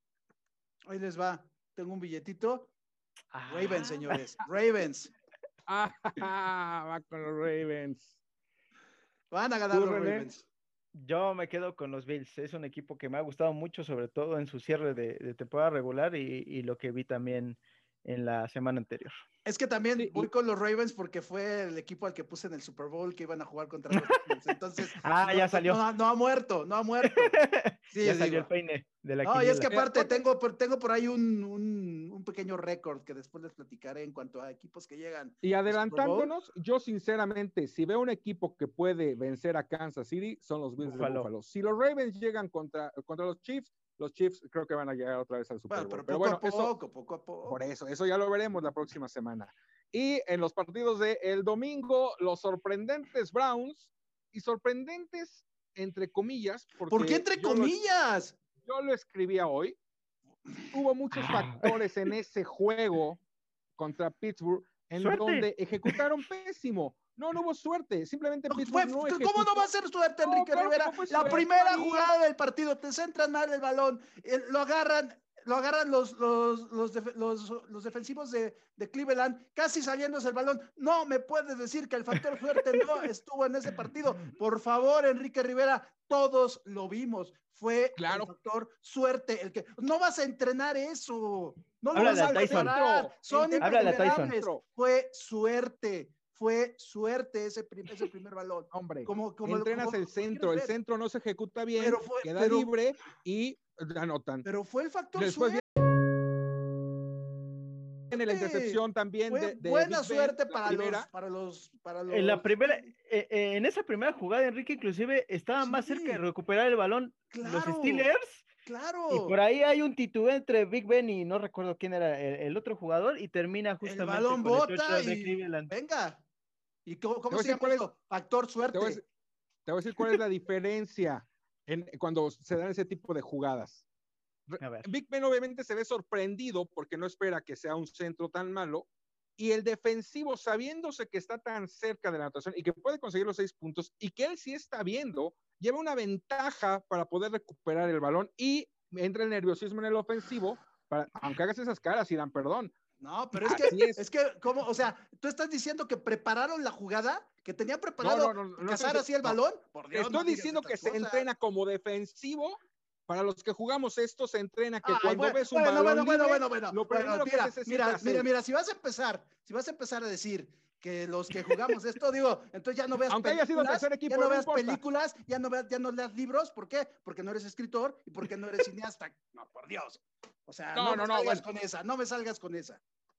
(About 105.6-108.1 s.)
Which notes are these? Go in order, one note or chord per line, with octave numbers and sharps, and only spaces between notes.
C#3 C#5